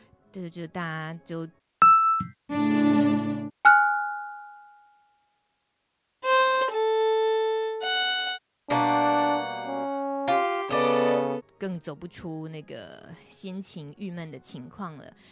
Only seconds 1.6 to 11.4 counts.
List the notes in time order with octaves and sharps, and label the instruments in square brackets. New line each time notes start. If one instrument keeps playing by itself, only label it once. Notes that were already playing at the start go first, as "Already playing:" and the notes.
[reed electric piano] E6
[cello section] A2 C#3 D4
[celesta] G#5 F6 F#6
[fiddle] C5
A4
F#5
[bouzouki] B2 G3 A#3 [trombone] D4 [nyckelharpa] F#5
[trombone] C#4
[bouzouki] F4 [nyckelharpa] G4 C6
[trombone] C#3 [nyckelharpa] B3 A4 [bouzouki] D5 D#5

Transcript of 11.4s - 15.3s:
更走不出那个心情郁闷的情况了，